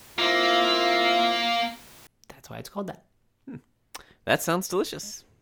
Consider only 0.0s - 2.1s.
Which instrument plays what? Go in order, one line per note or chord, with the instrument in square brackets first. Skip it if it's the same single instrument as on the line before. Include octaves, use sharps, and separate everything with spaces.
[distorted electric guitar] A#3 [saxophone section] C4 E4 F4